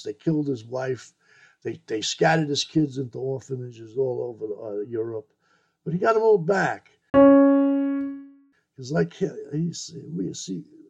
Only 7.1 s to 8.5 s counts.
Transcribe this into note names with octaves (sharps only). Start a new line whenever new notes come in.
C#4